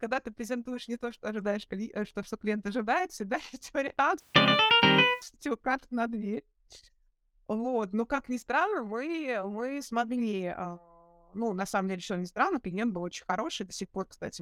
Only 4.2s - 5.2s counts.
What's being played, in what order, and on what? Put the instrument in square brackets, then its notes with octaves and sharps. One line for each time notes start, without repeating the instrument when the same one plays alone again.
[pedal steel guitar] C#3 F3 G#3 C4 D5
D5
A4
A#4
D#3 G3 C4 A#4
B4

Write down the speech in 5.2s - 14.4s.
что тебе укатят на дверь. Вот, но как ни странно, мы, мы смогли, а, ну, на самом деле, что не странно, клиент был очень хороший, до сих пор, кстати,